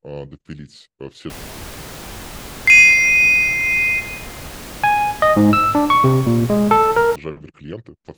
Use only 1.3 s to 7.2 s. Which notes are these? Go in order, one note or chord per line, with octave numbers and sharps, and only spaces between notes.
C7 D#7
G#5
D#5
G#2
E6
D4
C#6
C3
A#2
G#3
A4
A#4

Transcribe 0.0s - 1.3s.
э, допилить все